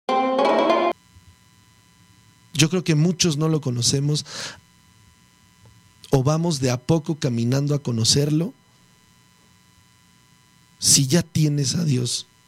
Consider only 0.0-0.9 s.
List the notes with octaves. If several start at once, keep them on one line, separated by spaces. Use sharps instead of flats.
C4
C#4
E4
D#4
E4
F4